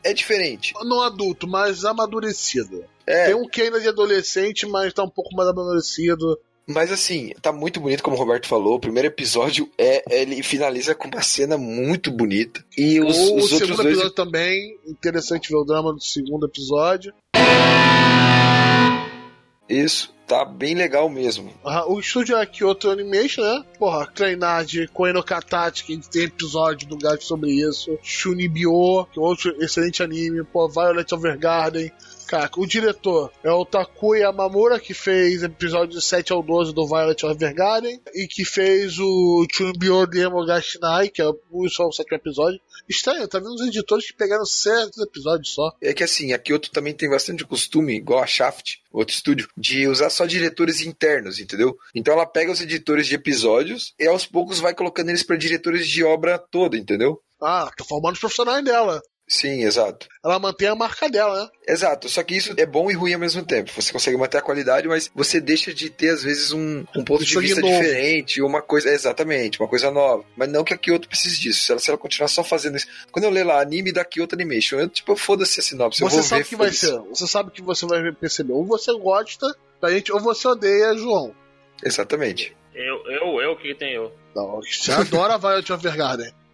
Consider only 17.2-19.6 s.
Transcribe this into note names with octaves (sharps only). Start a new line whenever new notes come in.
B2 E3 C4 A4 B4 E5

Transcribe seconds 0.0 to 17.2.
é diferente. Não adulto, mas amadurecido. É, Tem um que ainda de adolescente, mas tá um pouco mais amadurecido. Mas assim, tá muito bonito, como o Roberto falou. O primeiro episódio é ele finaliza com uma cena muito bonita. E os, o os outros segundo dois. episódio também, interessante ver o drama do segundo episódio.